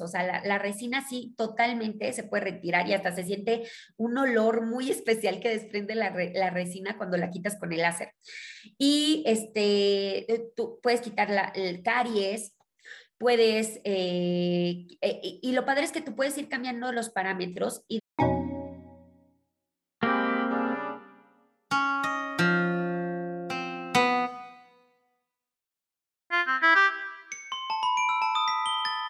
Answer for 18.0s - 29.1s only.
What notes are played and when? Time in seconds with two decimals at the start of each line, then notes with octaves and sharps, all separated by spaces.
18.19 F2 B2 C#4 D#4
20.03 G#3 A#3 C4 G4 B5
20.50 C#3 G3 D4
21.71 C#4
22.04 D#5
22.39 F3
23.50 C4
23.95 B3
26.32 F4
26.47 C4
26.63 E4
26.75 G4
27.32 C#7
27.52 C6
27.70 A5
27.83 B5
27.97 D7
28.09 E6
28.22 A5
28.35 D#6
28.48 B6
28.66 G7
28.85 A6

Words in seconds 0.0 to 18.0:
O sea, la, resina sí totalmente se puede retirar y hasta se siente un olor muy especial que desprende la, resina cuando la quitas con el láser. Y este, tú puedes quitar el caries, puedes, eh, eh, y lo padre es que tú puedes ir cambiando los parámetros y